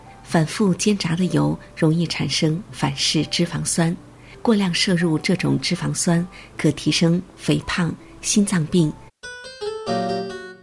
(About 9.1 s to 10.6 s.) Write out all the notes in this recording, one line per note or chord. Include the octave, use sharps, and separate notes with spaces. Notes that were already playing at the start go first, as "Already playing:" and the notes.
B4
C5
G#4
A4
A#2 F#3 A#3 D#4 G4
G4
F#4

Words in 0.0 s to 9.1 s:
反复煎炸的油容易产生反式脂肪酸，过量摄入这种脂肪酸可提升肥胖、心脏病、